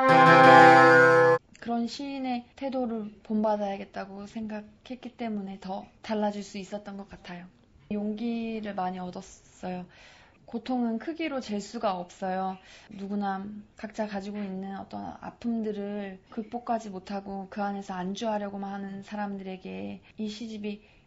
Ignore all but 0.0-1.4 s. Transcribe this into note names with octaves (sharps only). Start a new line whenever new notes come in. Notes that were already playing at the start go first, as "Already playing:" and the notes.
Already playing: C4
C3 E3
C3 E3
C3 E3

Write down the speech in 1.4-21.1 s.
그런 시인의 태도를 본받아야겠다고 생각했기 때문에 더 달라질 수 있었던 것 같아요. 용기를 많이 얻었어요. 고통은 크기로 잴 수가 없어요. 누구나 각자 가지고 있는 어떤 아픔들을 극복하지 못하고 그 안에서 안주하려고만 하는 사람들에게 이 시집이